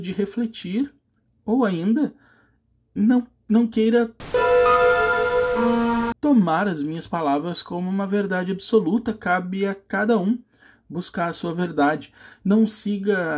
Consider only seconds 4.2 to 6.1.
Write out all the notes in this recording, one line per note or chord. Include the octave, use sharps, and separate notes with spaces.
A4 B4 F5
D#6
A#3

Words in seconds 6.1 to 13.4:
tomar as minhas palavras como uma verdade absoluta, cabe a cada um buscar a sua verdade. Não siga